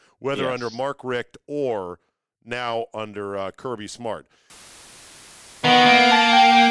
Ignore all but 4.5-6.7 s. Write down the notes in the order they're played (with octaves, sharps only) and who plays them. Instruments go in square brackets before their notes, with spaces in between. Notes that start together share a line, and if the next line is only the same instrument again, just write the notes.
[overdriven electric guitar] D#3 [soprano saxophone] B3
[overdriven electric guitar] A#3
[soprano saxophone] A5
G5
G5